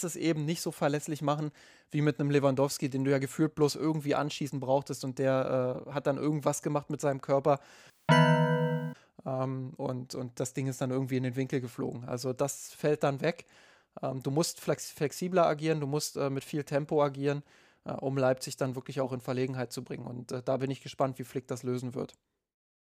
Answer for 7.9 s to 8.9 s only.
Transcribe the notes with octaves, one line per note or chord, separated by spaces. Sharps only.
D#3 E3 B3 B4 G6